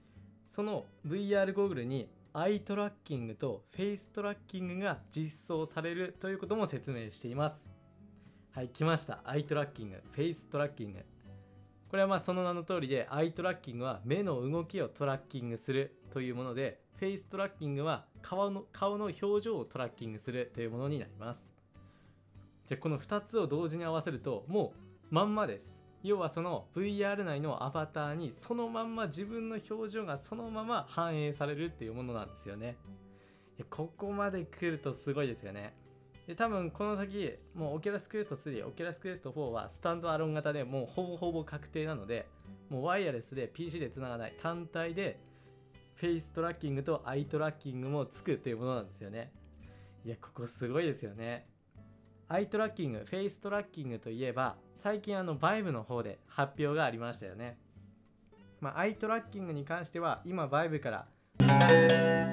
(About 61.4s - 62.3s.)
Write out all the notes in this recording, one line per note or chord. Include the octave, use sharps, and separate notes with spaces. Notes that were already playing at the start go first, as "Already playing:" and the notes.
Already playing: C3 G3 C#4
C#3
F3
E3
E3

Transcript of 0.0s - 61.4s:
その VR ゴーグルにアイトラッキングとフェイストラッキングが実装されるということも説明しています。はい、来ました。アイトラッキング、フェイストラッキング。これはまあその名の通りで、アイトラッキングは目の動きをトラッキングするというもので、フェイストラッキングは顔の顔の表情をトラッキングするというものになります。じゃこの2つを同時に合わせるとも うまんまです。要はその VR 内のアバターにそのまんま自分の表情がそのまま反映されるっていうものなんですよね。ここまで来るとすごいですよね。で多分この先もう Oculus Quest 3 Oculus Quest 4はスタンドアロン型でもうほぼほぼ確定なので もうワイヤレスで PC でつながない単体で フェイストラッキングとアイトラッキングもつくというものなんですよね。いやここすごいですよね。アイトラッキング、フェイストラッキングといえば、最近あの、 Vive の方で発表がありましたよね。まあ、アイトラッキングに関しては、今、 Vive から